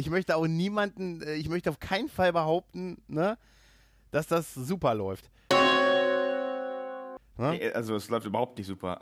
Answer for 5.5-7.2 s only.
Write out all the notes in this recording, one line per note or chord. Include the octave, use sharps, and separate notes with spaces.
C4 F#4 C#5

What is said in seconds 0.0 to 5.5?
Ich möchte auch niemanden, äh, ich möchte auf keinen Fall behaupten, ne, dass das super läuft.